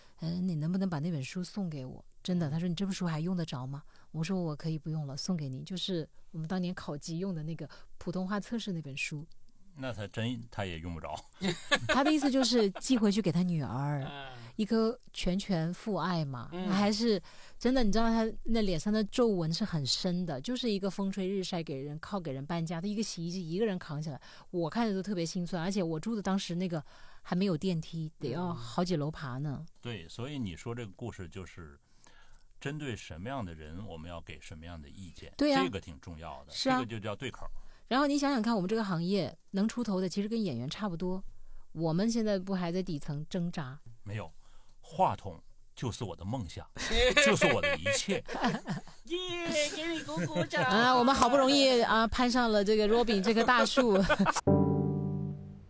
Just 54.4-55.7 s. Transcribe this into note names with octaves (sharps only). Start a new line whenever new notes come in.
F#2 D3 G3